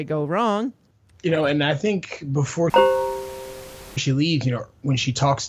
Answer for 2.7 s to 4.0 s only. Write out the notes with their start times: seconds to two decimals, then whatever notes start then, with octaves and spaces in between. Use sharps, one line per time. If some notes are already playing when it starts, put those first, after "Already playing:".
2.74 G4 C5 A#5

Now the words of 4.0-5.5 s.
she leaves, you know, when she talks